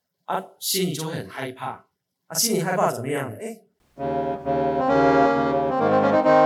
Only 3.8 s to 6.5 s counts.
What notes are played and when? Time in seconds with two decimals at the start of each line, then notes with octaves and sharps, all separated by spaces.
3.98 D#2 C#3
4.43 D#2 C#3
4.78 C4
4.88 D#2 C#3 A#3 C#4
5.34 D#2 C#3
5.69 C4
5.79 G#2 D#3 A#3
5.91 C4
6.02 A#3 C#4
6.12 C4 D#4
6.24 D#3 C4 D#4